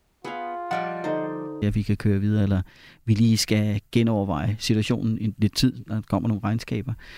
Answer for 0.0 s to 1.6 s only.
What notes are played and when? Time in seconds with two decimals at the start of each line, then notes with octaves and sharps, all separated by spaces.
0.24 B3 F4 G#4 F5
0.71 F3 G3 D5 D#5 F#5
1.04 D3 D#4 C5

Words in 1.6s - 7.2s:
at vi kan køre videre, eller vi lige skal genoverveje situationen en lidt tid, når der kommer nogle regnskaber.